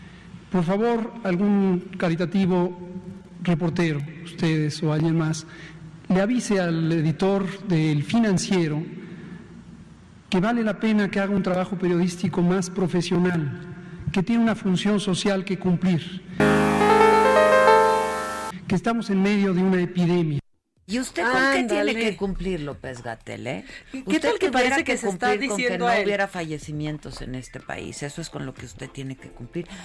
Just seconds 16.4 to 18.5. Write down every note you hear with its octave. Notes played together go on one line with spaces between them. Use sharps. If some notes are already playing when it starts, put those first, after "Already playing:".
Already playing: D#2 D#3 G#3 C4 G#4
G#4
A4
A4
A4
C5
D#5
C5
A4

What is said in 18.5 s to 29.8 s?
que estamos en medio de una epidemia. ¿Y usted con qué tiene que cumplir, López Gatel, eh? ¿Qué Usted tal que parece que se está cumplir con diciendo que no él? hubiera fallecimientos en este país? Eso es con lo que usted tiene que cumplir.